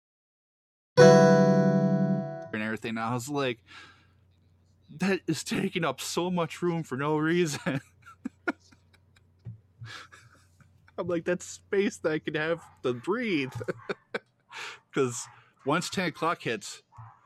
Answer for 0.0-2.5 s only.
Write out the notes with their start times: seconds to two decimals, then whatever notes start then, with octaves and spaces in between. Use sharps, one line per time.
0.98 D3 F#3 G3 E4 F#4 B4